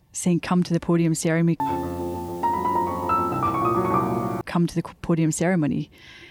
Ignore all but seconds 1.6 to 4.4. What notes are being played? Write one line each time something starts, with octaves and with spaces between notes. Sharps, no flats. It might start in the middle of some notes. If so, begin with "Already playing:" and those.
Already playing: C#3 A5
F2
F2
F2
F2
F2
F2 A#5
B5
F#3
B5
F2 A#5
F2 C#6
F2
E6
F2
C2 E6
D6
C2
C#6
A#2 D#6
F#3 D6
C#6
C2 D6
A#2
F#3